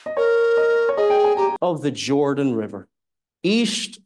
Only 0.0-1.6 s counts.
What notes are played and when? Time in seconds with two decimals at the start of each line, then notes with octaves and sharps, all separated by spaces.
0.06 D#5
0.17 A#4 C#5
0.57 D#5
0.89 C#5
0.97 G#4 D#5
1.10 G5
1.24 G#5
1.37 G4 A#5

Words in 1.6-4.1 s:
of the Jordan River, east